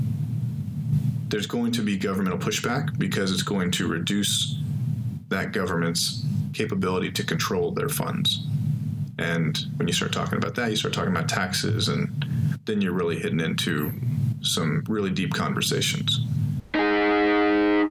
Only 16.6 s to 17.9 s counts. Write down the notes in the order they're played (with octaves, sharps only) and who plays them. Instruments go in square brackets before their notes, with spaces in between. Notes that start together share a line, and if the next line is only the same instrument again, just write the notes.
[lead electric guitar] D#4 G#4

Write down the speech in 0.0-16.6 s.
there's going to be governmental pushback because it's going to reduce that government's capability to control their funds. And when you start talking about that, you start talking about taxes, and then you're really hitting into some really deep conversations.